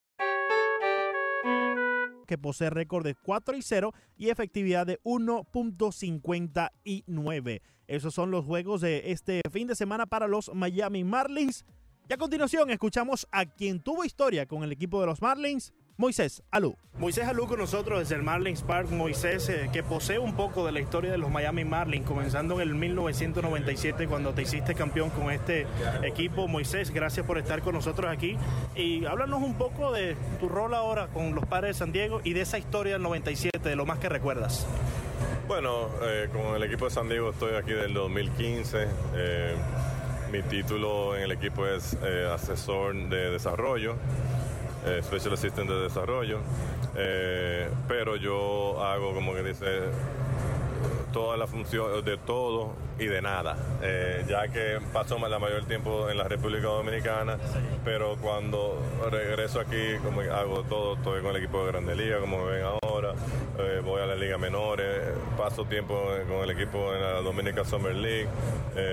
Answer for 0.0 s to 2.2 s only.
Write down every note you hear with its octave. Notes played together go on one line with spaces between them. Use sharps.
G4 C#5
A4
G4 D5
C#5
B3 C#5
B4